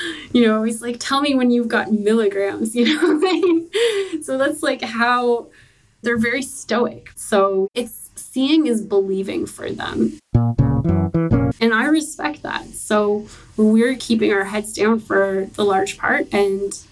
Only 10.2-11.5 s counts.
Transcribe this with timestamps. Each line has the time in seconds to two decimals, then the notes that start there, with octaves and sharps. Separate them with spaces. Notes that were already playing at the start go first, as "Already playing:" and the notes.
10.35 A#2
10.58 D1 A#2 C#3
10.84 F#2 E3
11.14 E3
11.31 F1 A#2 A#3 C#4